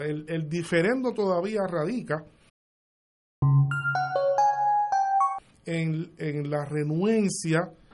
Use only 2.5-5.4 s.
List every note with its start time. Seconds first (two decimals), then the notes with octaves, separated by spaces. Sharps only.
3.42 C#3
3.71 F6
3.95 F#5
4.16 C#5
4.38 G#5
4.92 G5
5.20 C#6